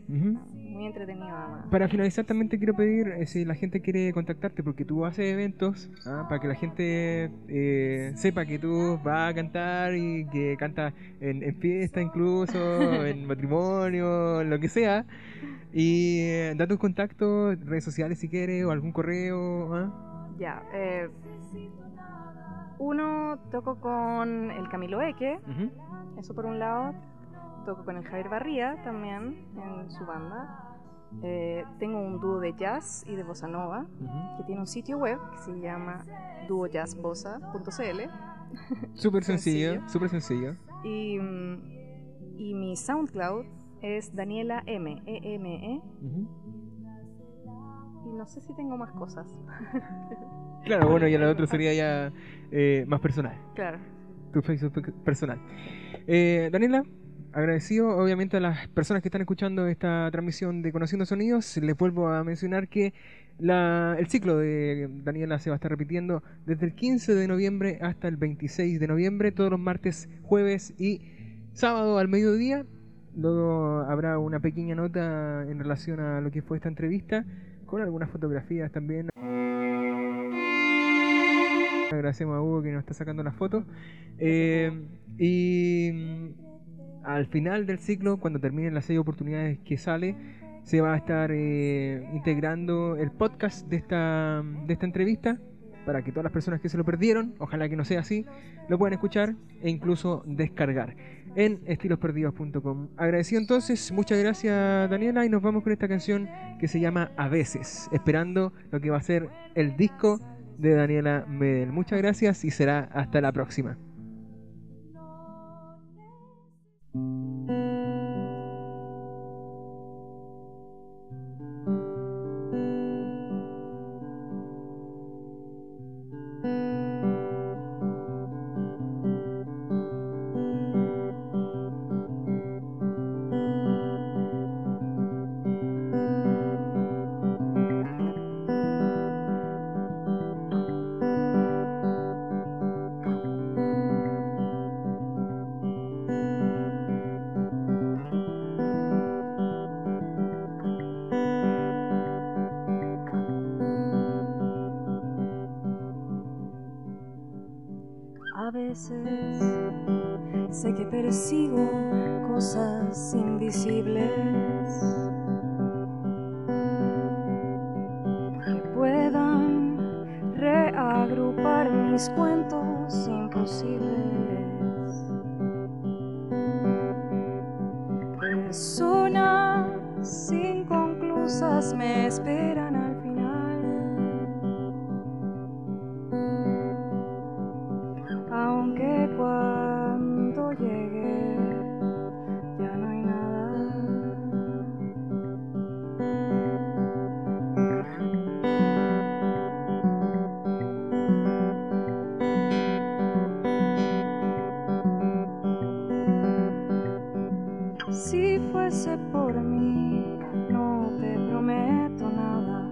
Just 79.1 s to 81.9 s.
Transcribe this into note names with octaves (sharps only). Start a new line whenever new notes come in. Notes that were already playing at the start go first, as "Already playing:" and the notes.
B2
D4 F4